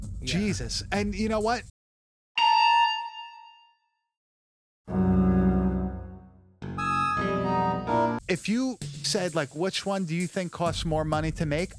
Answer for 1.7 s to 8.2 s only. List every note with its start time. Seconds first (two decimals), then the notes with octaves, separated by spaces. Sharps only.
2.39 A5 A#5
4.87 C2 F#2
6.62 F#1
6.78 G#5 D#6 E6
7.17 B1 F2 G3 D#5
7.44 B3 D#4 A#5
7.87 A#2 D4 E4 A#4